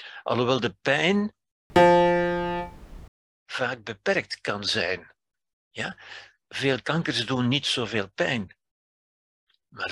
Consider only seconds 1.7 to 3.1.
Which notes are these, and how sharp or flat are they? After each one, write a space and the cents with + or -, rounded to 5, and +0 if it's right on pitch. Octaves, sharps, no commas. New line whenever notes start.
F3 +0